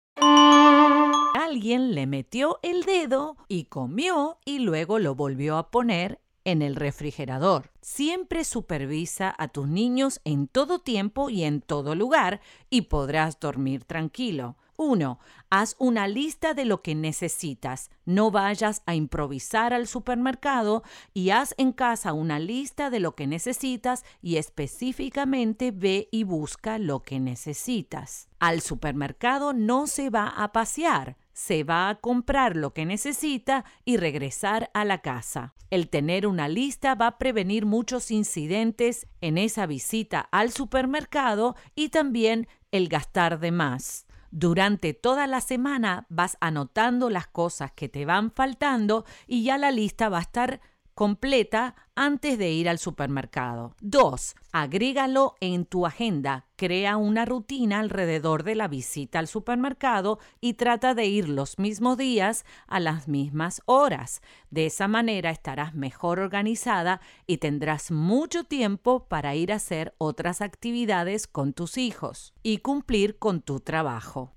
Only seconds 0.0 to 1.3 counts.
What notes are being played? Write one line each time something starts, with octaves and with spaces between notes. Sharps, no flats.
D4 C6
C6
D6
D6